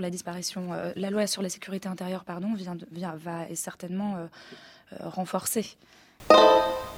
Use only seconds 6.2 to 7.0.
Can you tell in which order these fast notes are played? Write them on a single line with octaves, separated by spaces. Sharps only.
D#5 C5 A4 E4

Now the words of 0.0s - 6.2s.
la disparition, la loi sur la sécurité intérieure, pardon, vient, de, vient va est certainement renforcer.